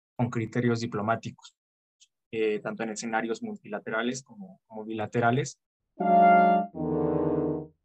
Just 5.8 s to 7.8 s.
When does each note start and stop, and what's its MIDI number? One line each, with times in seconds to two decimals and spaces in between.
6.00 6.60 54
6.00 6.60 56
6.00 6.60 62
6.00 6.60 63
6.00 6.60 77
6.76 7.60 40
6.76 7.60 50
6.76 7.60 51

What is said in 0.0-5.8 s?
con criterios diplomáticos, tanto en escenarios multilaterales como, como bilaterales,